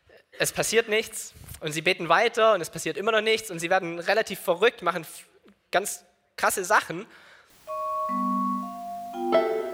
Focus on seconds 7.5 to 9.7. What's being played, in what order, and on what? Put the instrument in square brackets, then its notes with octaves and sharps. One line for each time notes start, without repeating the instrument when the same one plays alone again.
[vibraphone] D#5 C#6
G3 B3 C#6
F5
B3 F4 G5
[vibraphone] F#4 G4 [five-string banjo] A4 E5